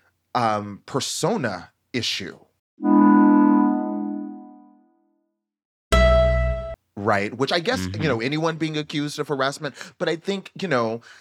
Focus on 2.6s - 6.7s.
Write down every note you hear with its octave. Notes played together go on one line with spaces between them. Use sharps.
G#3 B3 D4 E4
B1 E5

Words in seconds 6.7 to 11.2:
right? Which i guess you know anyone being accused of harassment but i think you know